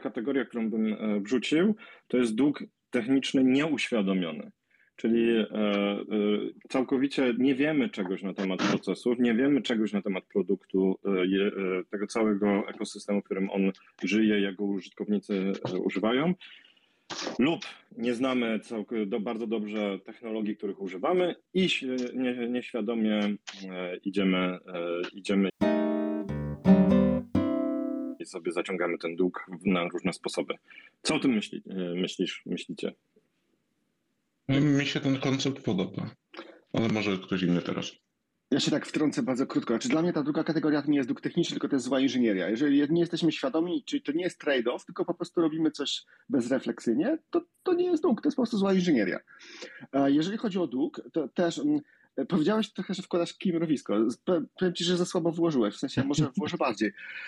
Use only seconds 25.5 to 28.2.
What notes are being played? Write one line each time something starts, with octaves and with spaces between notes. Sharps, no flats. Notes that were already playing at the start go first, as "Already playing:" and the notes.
A3 D#4 G4 G#4 A#4 D#5
D2
D2 F#3 G3 D4 D#5 G5
D#2 G3 B3 C5 D5
C4 D4 E4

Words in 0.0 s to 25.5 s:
kategoria, którą bym wrzucił, to jest dług techniczny nieuświadomiony. Czyli e, e, całkowicie nie wiemy czegoś na temat procesów, nie wiemy czegoś na temat produktu, e, tego całego ekosystemu, w którym on żyje, jego użytkownicy używają, lub nie znamy do, bardzo dobrze technologii, których używamy i nie, nieświadomie idziemy, idziemy